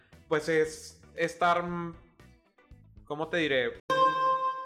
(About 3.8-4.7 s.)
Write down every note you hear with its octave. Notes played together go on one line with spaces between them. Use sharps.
C5